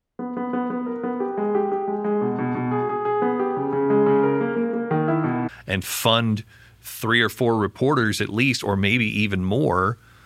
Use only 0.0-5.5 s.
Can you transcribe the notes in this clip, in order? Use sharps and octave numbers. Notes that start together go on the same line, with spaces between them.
B3
B3
B3
B3
A#4
B3
G4
G#3
G4
G4
G#3
G#3
B2
B2
B2
G#4
G#4
G#4
B3
G4
C#3
C#3
G#3
C#3
A#4
A#3
A#3
A#3
D#3
E4
B2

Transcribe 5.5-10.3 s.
and fund three or four reporters at least, or maybe even more,